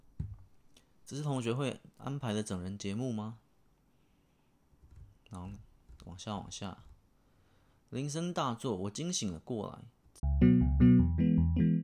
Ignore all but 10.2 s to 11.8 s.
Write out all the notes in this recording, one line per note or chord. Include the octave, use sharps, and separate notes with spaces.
C#2
B2 F#3 B3
C#2
B2 F#3 B3
E2
E3 G#3 B3
E2
E3 G#3 B3